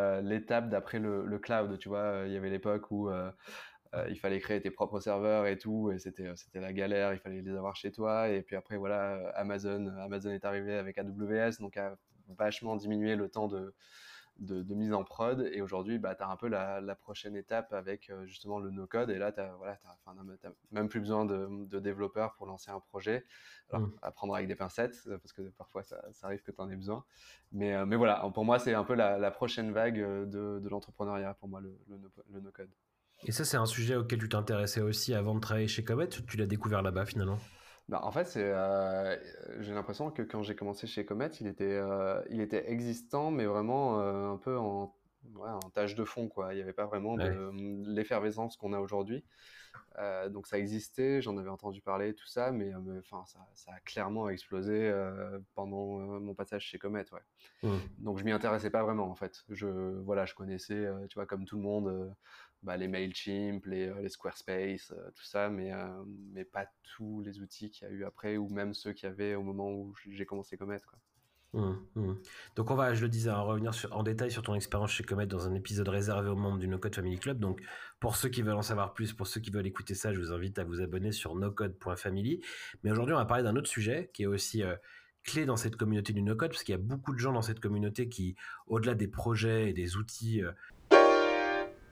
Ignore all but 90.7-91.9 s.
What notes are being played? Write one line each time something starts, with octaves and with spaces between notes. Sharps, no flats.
D#4 F4 G4 A#4 C#5 D5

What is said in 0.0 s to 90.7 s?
l'étape d'après le, cloud. Tu vois, il y avait l'époque où il fallait créer tes propres serveurs et tout, et c'était c'était la galère. Il fallait les avoir chez toi. Et puis après voilà, Amazon Amazon est arrivé avec AWS, donc a vachement diminué le temps de de, de, mise en prod. Et aujourd'hui bah tu as un peu la, la, prochaine étape avec euh, justement le no code et là tu voilà t'as même plus besoin de, de, développeurs pour lancer un projet. Alors mm. à prendre avec des pincettes parce que parfois ça, ça arrive que tu en aies besoin. Mais euh, mais voilà pour moi c'est un peu la, la, prochaine vague de, de l'entrepreneuriat pour moi le, le, le no code et ça, c'est un sujet auquel tu t'intéressais aussi avant de travailler chez Comet. Tu l'as découvert là-bas finalement? Bah, en fait, euh, j'ai l'impression que quand j'ai commencé chez Comet, il était, euh, il était existant, mais vraiment euh, un peu en, en tâche de fond, quoi. Il n'y avait pas vraiment de l'effervescence qu'on a aujourd'hui. Euh, donc ça existait, j'en avais entendu parler, tout ça, mais euh, enfin ça, ça, a clairement explosé euh, pendant mon passage chez Comet, ouais. Mmh. Donc je m'y intéressais pas vraiment en fait. Je voilà, je connaissais, tu vois, comme tout le monde, bah, les Mailchimp, les, les Squarespace, tout ça, mais mais pas tous les outils qu'il y a eu après ou même ceux qu'il y avait au moment où j'ai commencé Comet, quoi. Donc on va, je le disais, hein, revenir en détail sur ton expérience chez Comet dans un épisode réservé aux membres du No Code Family Club. Donc pour ceux qui veulent en savoir plus, pour ceux qui veulent écouter ça, je vous invite à vous abonner sur nocode.family. Mais aujourd'hui, on va parler d'un autre sujet qui est aussi euh, clé dans cette communauté du No Code, parce qu'il y a beaucoup de gens dans cette communauté qui, au-delà des projets et des outils, euh,